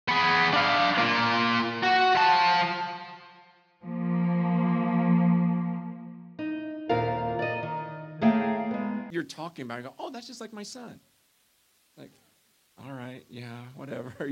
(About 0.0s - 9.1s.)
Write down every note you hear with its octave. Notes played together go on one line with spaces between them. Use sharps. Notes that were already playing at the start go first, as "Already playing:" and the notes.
B3 G#4
D4 F5
A#3 F4
F#4
F3 A5
F3 A#3
D#4
D#2 A#2 C4 F4 A#4 F5
D5 D#5
D#3
A3 A#3 G#4 C#5 F5 G5
G#3 B3